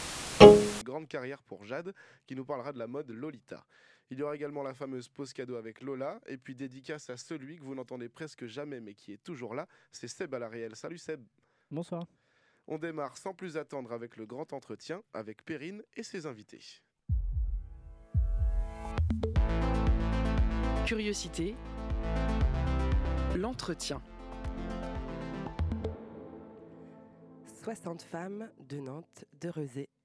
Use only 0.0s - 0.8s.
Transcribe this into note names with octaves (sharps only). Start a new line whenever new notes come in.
G#2 E3 G#3 C#4 G#4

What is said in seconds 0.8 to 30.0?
grande carrière pour Jade, qui nous parlera de la mode Lolita. Il y aura également la fameuse pause cadeau avec Lola, et puis dédicace à celui que vous n'entendez presque jamais mais qui est toujours là, c'est Seb à la réelle. Salut Seb Bonsoir on démarre sans plus attendre avec le grand entretien avec Perrine et ses invités. Curiosité. L'entretien. 60 femmes de Nantes, de Rezé